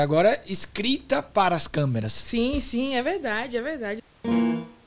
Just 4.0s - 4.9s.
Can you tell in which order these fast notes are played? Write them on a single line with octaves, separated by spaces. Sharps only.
A#3 F4 E3